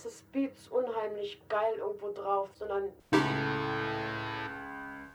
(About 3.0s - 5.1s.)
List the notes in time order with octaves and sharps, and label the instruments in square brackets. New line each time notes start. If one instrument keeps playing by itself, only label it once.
[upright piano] C#2 [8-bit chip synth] D#4 G4 [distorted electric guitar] E4 A4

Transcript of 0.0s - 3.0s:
des Speeds unheimlich geil irgendwo drauf, sondern